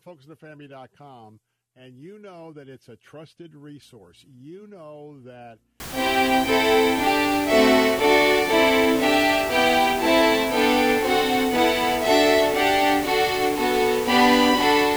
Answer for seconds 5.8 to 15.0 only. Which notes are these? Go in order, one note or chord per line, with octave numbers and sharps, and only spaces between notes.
C4 E4 G4 G5
C4 E4 A4
D4 G4
A3 C4 F#4 A4 E5
D4 F#4 A4 D5
C4 E4 A4
D4 G4 E5
B3 E4 G4 G5
A3 C4 E4 A5
B3 D4 A4 G5
C4 F#4 A4 F#5
B3 E4 A4 F#5
D4 F#4 A4 E5
D4 G4 F#5
D4 F#4 A4
B3 F#4 A4
B3 D4 G4 B5
D4 F#4 A4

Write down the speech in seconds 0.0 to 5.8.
focusonthefamily.com and you know that it's a trusted resource, you know that